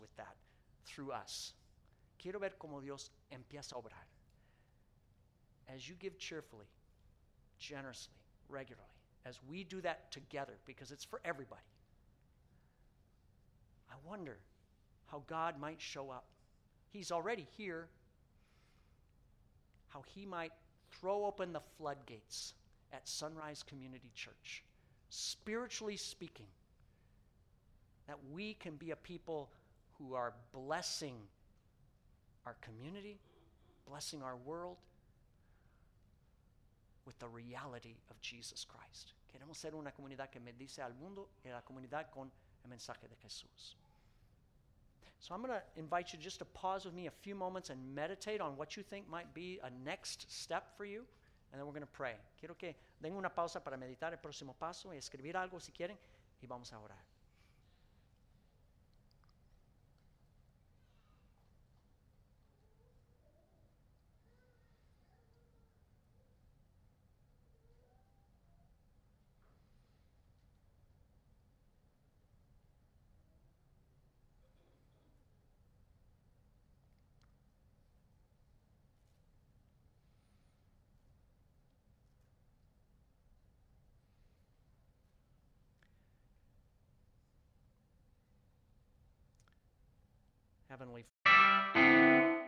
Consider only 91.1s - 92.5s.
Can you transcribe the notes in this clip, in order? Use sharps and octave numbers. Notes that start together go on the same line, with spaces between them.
G3 D5 E5
D3 B3 C4 E4